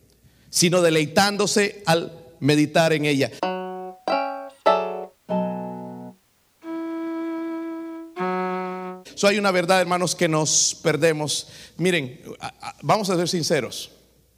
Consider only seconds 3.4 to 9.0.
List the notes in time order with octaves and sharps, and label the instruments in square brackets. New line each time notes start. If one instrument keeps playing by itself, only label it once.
[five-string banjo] F#3
C#4 E5 G5
F#3 G#4 A4 D5 E5
[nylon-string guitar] B2 F#3 A4 D#5 G#5 A5
[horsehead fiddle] E4
F#3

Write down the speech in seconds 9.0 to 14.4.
So, hay una verdad, hermanos, que nos perdemos. Miren, vamos a ser sinceros.